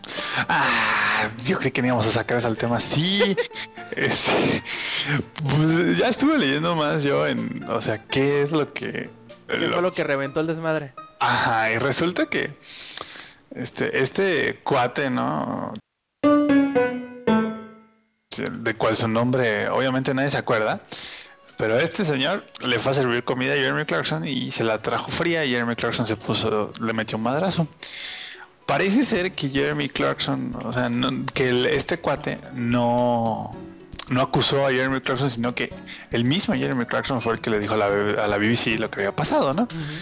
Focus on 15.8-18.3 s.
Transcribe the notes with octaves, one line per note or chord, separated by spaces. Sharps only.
D4
C#4
B3
A3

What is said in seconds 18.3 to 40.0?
De cual su nombre obviamente nadie se acuerda. Pero este señor le fue a servir comida a Jeremy Clarkson y se la trajo fría y Jeremy Clarkson se puso, le metió un madrazo. Parece ser que Jeremy Clarkson, o sea, no- que el- este cuate no, no acusó a Jeremy Clarkson, sino que el mismo Jeremy Clarkson fue el que le dijo a la, a la BBC lo que había pasado, ¿no?